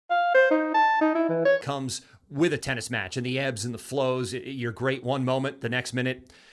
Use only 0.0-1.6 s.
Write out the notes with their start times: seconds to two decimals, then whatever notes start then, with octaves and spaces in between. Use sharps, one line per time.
0.10 F5
0.34 C5
0.51 D#4
0.74 A5
1.01 D#4
1.15 E4
1.29 E3
1.45 C#5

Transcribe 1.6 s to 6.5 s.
comes with a tennis match and the ebbs and the flows. You're great one moment, the next minute.